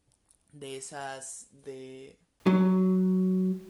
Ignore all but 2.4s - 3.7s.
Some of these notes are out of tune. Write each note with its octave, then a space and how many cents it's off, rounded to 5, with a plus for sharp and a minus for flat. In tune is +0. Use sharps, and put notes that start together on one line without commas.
F#3 +10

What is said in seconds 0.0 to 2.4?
de esas, de,